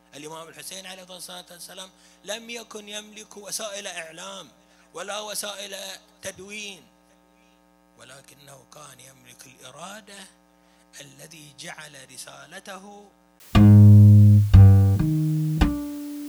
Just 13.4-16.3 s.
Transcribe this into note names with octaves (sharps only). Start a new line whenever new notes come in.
G#2
G2
D#3
D4